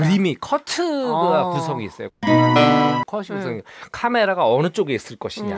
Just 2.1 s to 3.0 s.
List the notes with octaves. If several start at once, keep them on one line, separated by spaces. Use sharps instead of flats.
B2 A#3 D#4 B5
D3